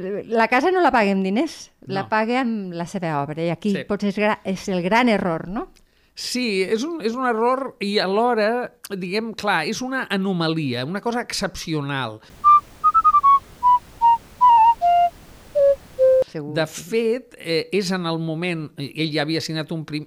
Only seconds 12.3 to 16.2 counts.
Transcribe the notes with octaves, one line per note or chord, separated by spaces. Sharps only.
D6
D#6
E6
D#6
D6
C#6
B5
A#5
B5
A#5
A5
A#5
F5
D5
C#5
C5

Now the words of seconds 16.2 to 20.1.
Segur. De fet, eh, és en el moment, ell ja havia signat un prim...